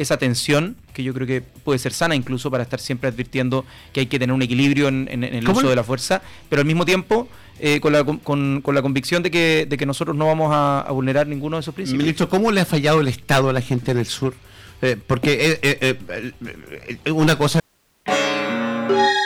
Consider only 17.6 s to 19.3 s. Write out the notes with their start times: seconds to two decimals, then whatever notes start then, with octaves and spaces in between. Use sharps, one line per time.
18.08 D3 G#3 C#4 D#4 F#5
18.49 A#2
18.89 G4 G#5 A#6